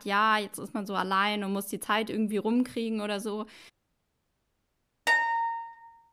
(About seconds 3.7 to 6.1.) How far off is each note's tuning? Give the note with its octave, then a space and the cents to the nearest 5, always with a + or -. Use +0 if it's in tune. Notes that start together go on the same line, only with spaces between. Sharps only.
A#5 -20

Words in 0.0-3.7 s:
ja, jetzt ist man so allein und muss die Zeit irgendwie rumkriegen oder so.